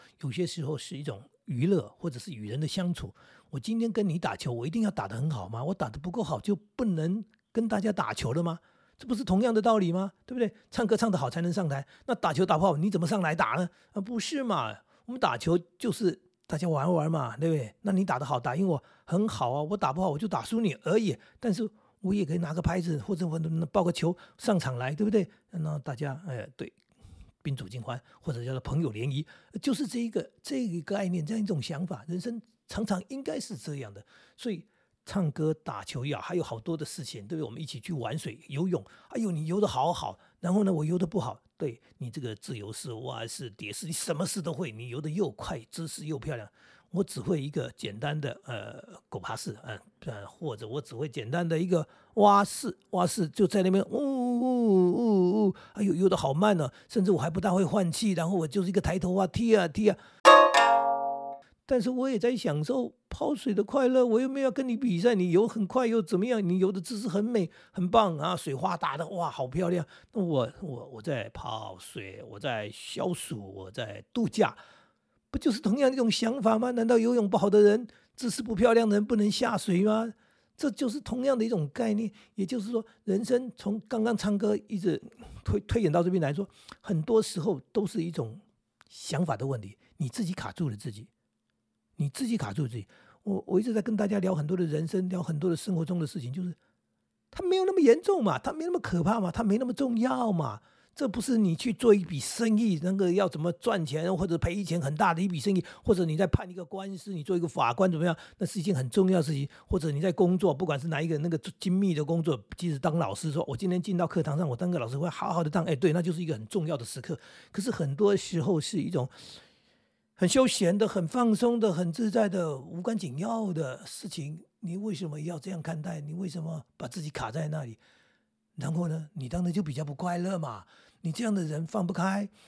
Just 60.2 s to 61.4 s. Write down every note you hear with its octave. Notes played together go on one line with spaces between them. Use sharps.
F3 D#4 C#5 D#5
C#3 A#3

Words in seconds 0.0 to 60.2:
有些时候是一种。娱乐或者是与人的相处，我今天跟你打球，我一定要打得很好吗？我打得不够好就不能跟大家打球了吗？这不是同样的道理吗？对不对？唱歌唱得好才能上台，那打球打不好你怎么上来打呢？啊，不是嘛？我们打球就是大家玩玩嘛，对不对？那你打得好，打赢我很好啊，我打不好我就打输你而已。但是我也可以拿个拍子或者我抱个球上场来，对不对？那大家哎，对。宾主尽欢，或者叫做朋友联谊，就是这一个这一个概念，这样一种想法。人生常常应该是这样的，所以唱歌、打球呀，还有好多的事情，对不对？我们一起去玩水、游泳。哎呦，你游的好好，然后呢，我游的不好。对你这个自由式、蛙式、蝶式，你什么事都会，你游的又快，姿势又漂亮。我只会一个简单的呃狗爬式，嗯，或者我只会简单的一个蛙式，蛙式就在那边呜呜呜呜，哎呦游的好慢呢，甚至我还不大会换气，然后我就是一个抬头啊踢啊踢啊，